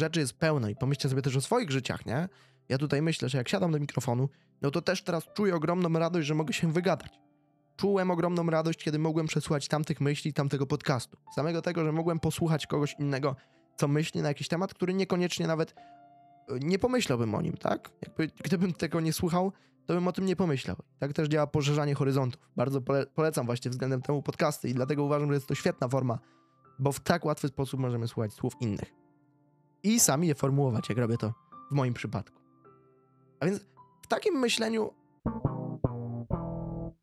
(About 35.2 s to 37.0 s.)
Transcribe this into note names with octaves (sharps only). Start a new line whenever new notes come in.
A#1 A3 A#3
B2 D#3 F#3 G#3
G2 A#2
E1 B1 D3 E3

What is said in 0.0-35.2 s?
rzeczy jest pełno i pomyślcie sobie też o swoich życiach, nie? Ja tutaj myślę, że jak siadam do mikrofonu, no to też teraz czuję ogromną radość, że mogę się wygadać czułem ogromną radość, kiedy mogłem przesłuchać tamtych myśli, tamtego podcastu. Samego tego, że mogłem posłuchać kogoś innego, co myśli na jakiś temat, który niekoniecznie nawet nie pomyślałbym o nim, tak? Jakby, gdybym tego nie słuchał, to bym o tym nie pomyślał. Tak też działa poszerzanie horyzontów. Bardzo pole polecam właśnie względem temu podcasty i dlatego uważam, że jest to świetna forma, bo w tak łatwy sposób możemy słuchać słów innych. I sami je formułować, jak robię to w moim przypadku. A więc w takim myśleniu